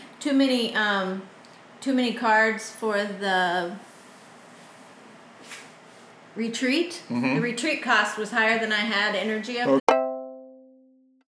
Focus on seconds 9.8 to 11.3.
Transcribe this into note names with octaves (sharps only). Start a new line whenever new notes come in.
C4 E5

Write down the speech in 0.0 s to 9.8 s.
too many um, too many cards for the retreat. The retreat cost was higher than I had energy up Mm-hmm.